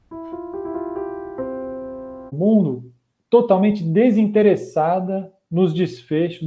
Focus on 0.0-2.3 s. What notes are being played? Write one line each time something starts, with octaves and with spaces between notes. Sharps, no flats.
E4
F4
G4
E4
F4
G4
C4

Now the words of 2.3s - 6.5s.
mundo, totalmente desinteressada nos desfechos,